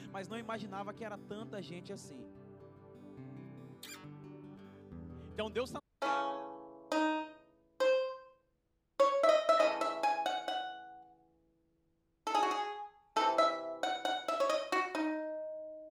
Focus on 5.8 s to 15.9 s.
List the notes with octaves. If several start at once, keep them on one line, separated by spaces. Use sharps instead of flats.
C#3 E3 A3 C#4
D#4
C5
C#5
E5
D#5
E5
C#3 E3 A3 D#5
E5
G#5
F#5
F#5
A4
G#4
F#4
G#4
C3 E3 A3 A4
E5
F#5
F#5
E5
C#5
D#5
F#4
D#4